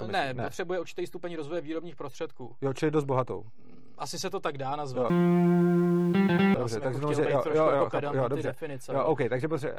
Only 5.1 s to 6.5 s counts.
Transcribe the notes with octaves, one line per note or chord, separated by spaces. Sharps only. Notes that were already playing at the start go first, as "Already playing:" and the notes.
Already playing: F3
G3
F3
G3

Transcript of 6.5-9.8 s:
Jo, dobře, tak jako jo, jo, jo, jako jo, jo, dobře. definice. Jo, OK, takže potře-